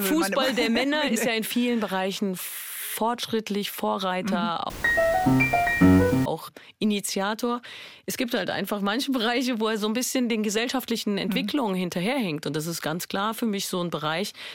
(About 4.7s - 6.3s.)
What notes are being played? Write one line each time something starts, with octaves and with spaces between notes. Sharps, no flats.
A#6
E5
F#5
C3
D7
F5
A#6
F#2
B4
C3